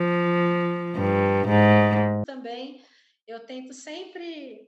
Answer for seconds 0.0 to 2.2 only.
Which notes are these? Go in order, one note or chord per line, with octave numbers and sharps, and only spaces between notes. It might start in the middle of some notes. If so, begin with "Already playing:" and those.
Already playing: F3
G2
G#2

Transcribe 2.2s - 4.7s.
também eu tento sempre,